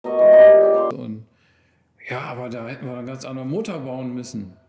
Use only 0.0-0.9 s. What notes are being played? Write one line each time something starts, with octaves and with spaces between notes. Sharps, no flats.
B2 A#4 D#5 C#6
E3 G#3
C3 G3 D#4 G4
A#2
C#3 D5 G5
C5 F5 C6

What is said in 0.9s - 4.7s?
und ja, aber da hätten wir einen ganz anderen Motor bauen müssen.